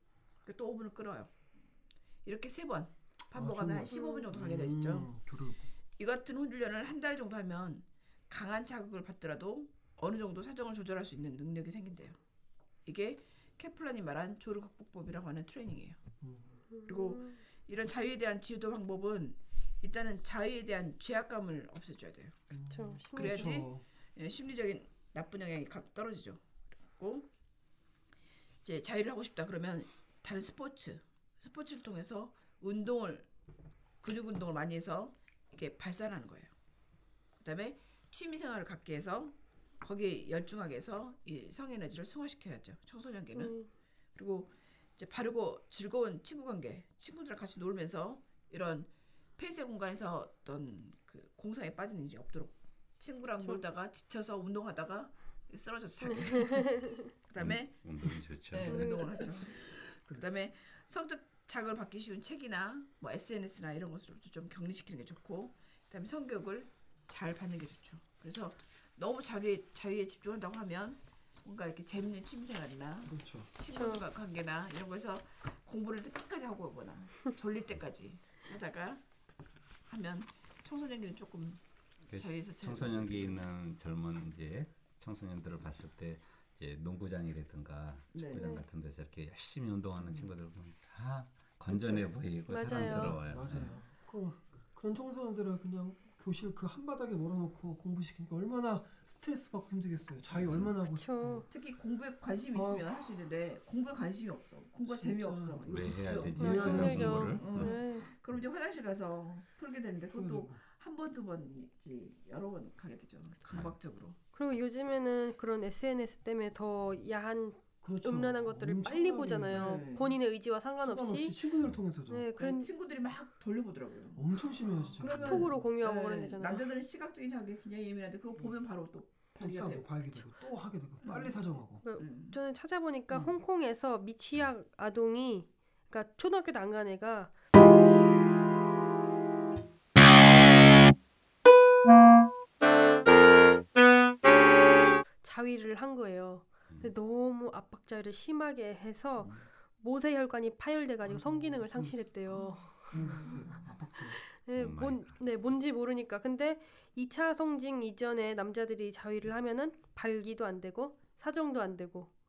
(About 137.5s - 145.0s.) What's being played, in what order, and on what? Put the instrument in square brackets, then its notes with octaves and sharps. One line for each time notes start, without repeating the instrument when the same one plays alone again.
[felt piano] E3 G#3 F4 G4 D#5 B5
[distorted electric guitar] C#2
[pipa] B4
[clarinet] A#3
[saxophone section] D3 A3 C4 D4
F2 A#4
B3
D2 C#4 G4 G#4 C#5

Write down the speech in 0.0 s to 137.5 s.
그또 5분을 끌어요. 이렇게 세 번 반복하면 아, 한 정말. 15분 정도 가게 되죠. 음. 이 같은 훈련을 한 달 정도 하면 강한 자극을 받더라도 어느 정도 사정을 조절할 수 있는 능력이 생긴대요. 이게 케플란이 말한 조르 극복법이라고 하는 트레이닝이에요. 그리고 이런 자유에 대한 지도 방법은 일단은 자유에 대한 죄악감을 없애줘야 돼요. 그렇죠. 그래야지. 예, 심리적인 나쁜 영향이 가- 떨어지죠. 그리고 이제 자유를 하고 싶다 그러면 다른 스포츠, 스포츠를 통해서 운동을 근육 운동을 많이 해서 이게 발산하는 거예요. 그다음에 취미 생활을 갖게 해서 거기에 열중하게 해서 이 성에너지를 승화시켜야죠. 청소년기는 음, 그리고 이제 바르고 즐거운 친구 관계, 친구들이랑 같이 놀면서 이런 폐쇄 공간에서 어떤 그 공상에 빠지는 일이 없도록 친구랑 놀다가 지쳐서 운동하다가 쓰러져서 자기. 그다음에 운동이 좋죠. 네, 운동을 하죠. 그다음에 성적 자극을 받기 쉬운 책이나 뭐 SNS나 이런 것으로도 좀 격리시키는 게 좋고 그다음에 성교육을 잘 받는 게 좋죠. 그래서 너무 자유에 자유에 집중한다고 하면 뭔가 이렇게 재밌는 취미생활이나 그렇죠. 친구들과 관계나 이런 거에서 공부를 늦게까지 하고 오거나 졸릴 때까지 하다가 하면 청소년기는 조금 그 자유에서 잘 청소년기 있는 젊은 이제 청소년들을 봤을 때 이제 농구장이라든가 네. 축구장 같은 데서 이렇게 열심히 운동하는 친구들 보면 다 건전해 보이고 맞아요. 사랑스러워요. 맞아요. 그 그런 청소년들을 그냥 교실 그 한바닥에 몰아놓고 공부시키니까 얼마나 스트레스 받고 힘들겠어요. 자유 얼마나 하고 싶고. 그렇죠. 특히 공부에 관심 이 있으면 할수 있는데 공부에 관심이 없어. 공부가. 재미없어. 왜 해야 그렇죠. 되지? 네, 그런 힘들죠. 공부를. 음. 네. 그럼 이제 화장실 가서 풀게 되는데 그것도. 한 번 두 번이지 여러 번 가게 되죠. 강박적으로. 그리고 요즘에는 그런 SNS 때문에 더 야한 그렇죠. 음란한 것들을 빨리 보잖아요. 네. 본인의 의지와 상관없이 상관없이. 친구들 통해서도 네, 그런 그런 친구들이 막 돌려보더라고요. 엄청 심해요 진짜. 카톡으로 공유하고 네, 그런 데잖아요. 남자들은 시각적인 자극에 굉장히 예민한데 그거 보면 바로 또 또 싸고. 과하게 되고 또 하게 되고 빨리 사정하고. 그 음. 저는 찾아보니까 홍콩에서 미취학 아동이 그러니까 초등학교도 안 간 애가